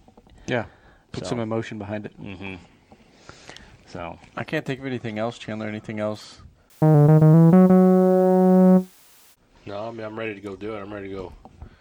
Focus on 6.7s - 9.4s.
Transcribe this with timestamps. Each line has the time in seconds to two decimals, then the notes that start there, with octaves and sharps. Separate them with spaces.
6.82 D#3
6.94 D3
7.08 D#3
7.21 D#3
7.34 E3
7.53 F#3
7.70 F#3